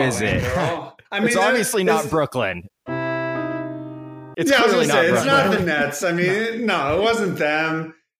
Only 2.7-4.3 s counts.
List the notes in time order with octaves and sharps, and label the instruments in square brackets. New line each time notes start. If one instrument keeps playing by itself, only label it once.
[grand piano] C3 [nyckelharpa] E4
[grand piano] D#4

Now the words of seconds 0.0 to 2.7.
is man. it? They're all- I mean, it's obviously not Brooklyn.